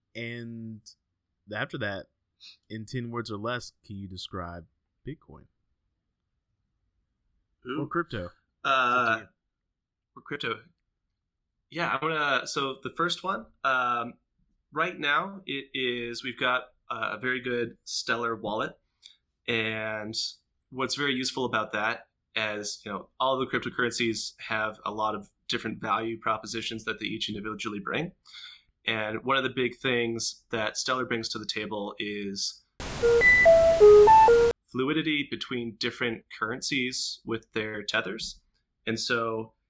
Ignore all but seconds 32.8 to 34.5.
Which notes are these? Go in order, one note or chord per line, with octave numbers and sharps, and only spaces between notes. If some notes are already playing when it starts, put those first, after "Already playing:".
A#4
B6
E5
G#4
A5
A#4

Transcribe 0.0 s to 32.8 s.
and after that, in ten words or less, can you describe Bitcoin Ooh. or crypto? Uh, or crypto. Yeah, I'm gonna. So the first one, um, right now, it is we've got a very good Stellar wallet, and what's very useful about that, as you know, all the cryptocurrencies have a lot of different value propositions that they each individually bring, and one of the big things that Stellar brings to the table is